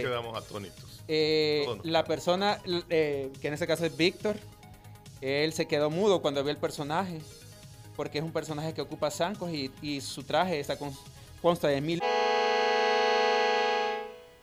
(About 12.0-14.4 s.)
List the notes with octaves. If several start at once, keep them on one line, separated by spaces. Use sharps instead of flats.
A3 B3 G#4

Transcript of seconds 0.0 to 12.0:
nos quedamos atónitos. Eh, la persona, eh, que en este caso es Víctor, él se quedó mudo cuando vio el personaje, porque es un personaje que ocupa zancos y, y su traje está con- consta de mil